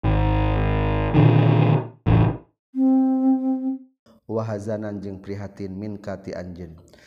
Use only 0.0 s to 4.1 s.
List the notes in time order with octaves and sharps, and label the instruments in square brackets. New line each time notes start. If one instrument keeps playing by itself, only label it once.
[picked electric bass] G#1
A#2 D3 D#3
E1 A1
[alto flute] C4